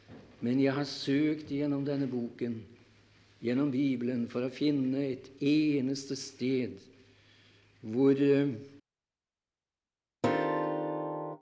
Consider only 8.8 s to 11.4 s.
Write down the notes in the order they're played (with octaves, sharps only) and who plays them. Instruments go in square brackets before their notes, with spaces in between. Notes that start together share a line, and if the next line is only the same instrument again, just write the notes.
[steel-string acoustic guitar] D#3 C4 D4 F4 G4 A4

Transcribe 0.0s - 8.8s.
men jeg har søkt gjennom denne boken, gjennom Bibelen, for å finne et eneste sted hvor, eh,